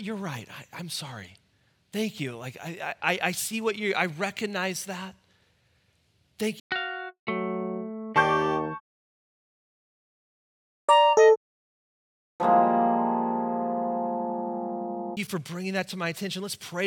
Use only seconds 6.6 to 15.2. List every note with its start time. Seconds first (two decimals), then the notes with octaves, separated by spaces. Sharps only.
6.72 F#4 F5
7.28 F#3 A3
8.16 D#2 D#3 G4 D5 A5 C#6 G6
10.89 D5 A#5
11.17 A4 D#5
12.40 F3 G3 G#3 A#3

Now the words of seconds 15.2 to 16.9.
you for bringing that to my attention. Let's pray